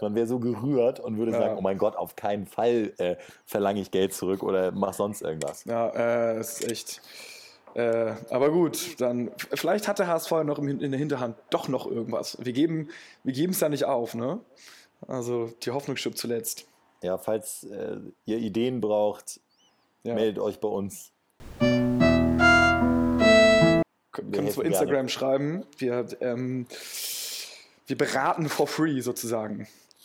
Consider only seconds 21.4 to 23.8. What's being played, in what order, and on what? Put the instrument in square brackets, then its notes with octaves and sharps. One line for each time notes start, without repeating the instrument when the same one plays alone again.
[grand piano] B2 [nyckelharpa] D5
[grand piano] E2 [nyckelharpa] E5
[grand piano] E4 [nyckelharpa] F5
[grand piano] B3
[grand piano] A3 [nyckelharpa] E5
[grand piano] E3